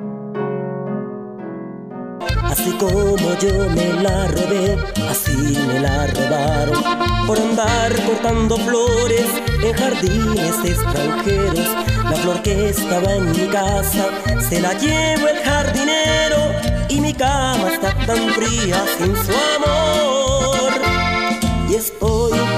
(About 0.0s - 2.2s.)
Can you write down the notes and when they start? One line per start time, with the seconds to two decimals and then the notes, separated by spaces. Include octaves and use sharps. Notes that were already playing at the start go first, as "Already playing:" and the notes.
Already playing: C#3 E3 G#3
0.35 C#3 F#3 F#4
0.86 B2 G#3
1.38 C#3 F#3 E4
1.90 B2 F#3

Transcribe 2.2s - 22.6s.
Así como yo me la robé, así me la robaron. Por andar cortando flores en jardines extranjeros, la flor que estaba en mi casa se la llevo el jardinero y mi cama está tan fría sin su amor. Y estoy